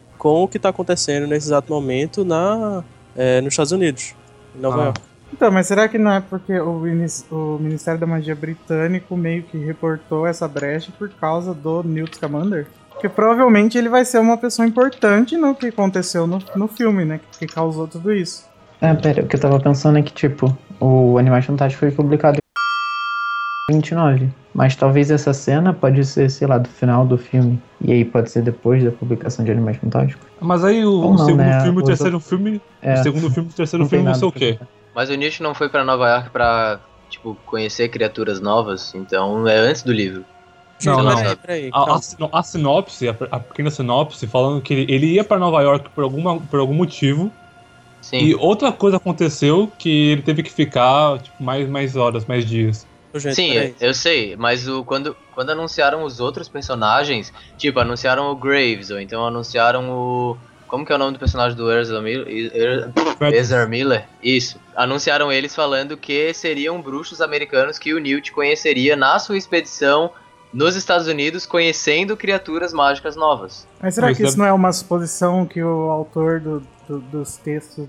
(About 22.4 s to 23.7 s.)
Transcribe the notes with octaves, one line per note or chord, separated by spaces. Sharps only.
D6 F6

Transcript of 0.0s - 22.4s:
com o que está acontecendo nesse exato momento na, é, nos Estados Unidos, em Nova Ah. York? Então, mas será que não é porque o, o Ministério da Magia britânico meio que reportou essa brecha por causa do Newt Scamander? Porque provavelmente ele vai ser uma pessoa importante no que aconteceu no, no filme, né? Que, que causou tudo isso. Ah, pera, o que eu tava pensando é que, tipo, o Animais Fantásticos foi publicado